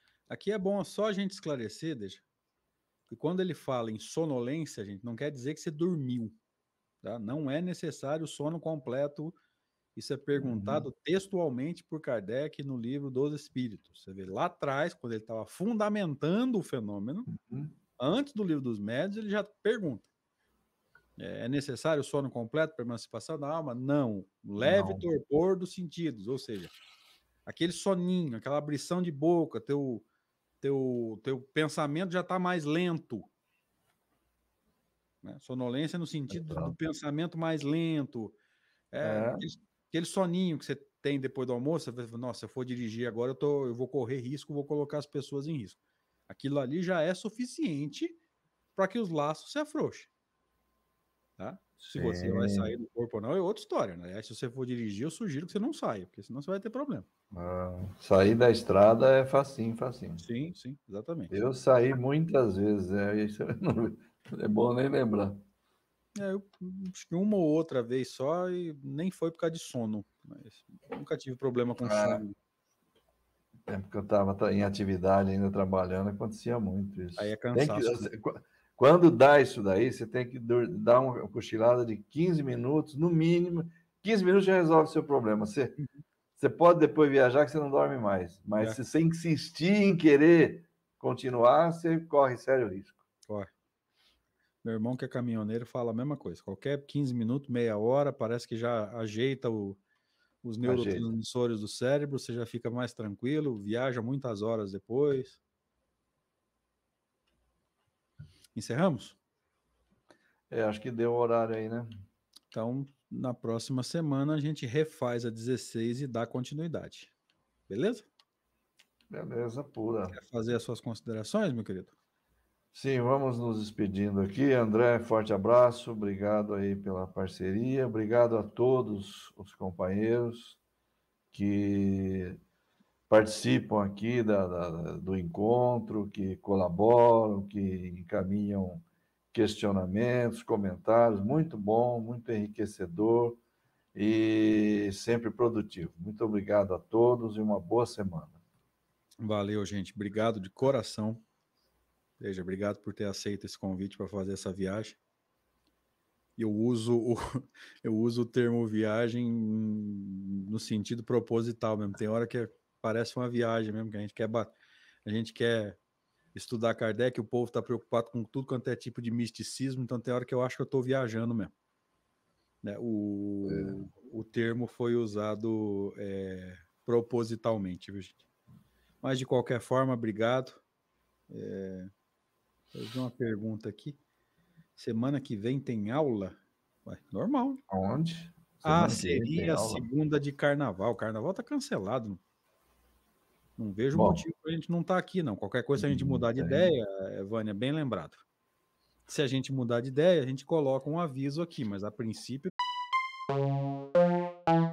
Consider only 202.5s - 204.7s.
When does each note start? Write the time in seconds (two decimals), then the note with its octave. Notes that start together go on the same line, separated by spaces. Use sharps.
202.59 B5
202.93 C6
203.29 C#3
203.95 F3
204.47 E3